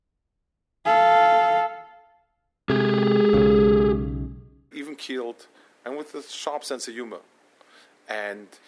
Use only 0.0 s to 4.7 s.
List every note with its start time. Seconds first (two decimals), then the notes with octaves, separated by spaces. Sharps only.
0.85 A4 F5
2.70 C3 G#3 G4 G#4
3.33 B1 C#3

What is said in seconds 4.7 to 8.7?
even keeled, and with a sharp sense of humor. And